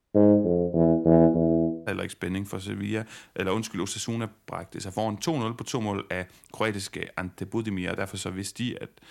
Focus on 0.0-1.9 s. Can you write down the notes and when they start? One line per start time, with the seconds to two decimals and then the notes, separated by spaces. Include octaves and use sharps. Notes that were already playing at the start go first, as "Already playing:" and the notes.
0.14 G#2
0.44 F2
0.74 E2
1.05 E2
1.35 E2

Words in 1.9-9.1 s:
heller ikke spænding for Sevilla, eller undskyld, Osasuna bragte sig foran 2-0 på to mål af kroatiske Ante Budimir, og derfor så vidste de, at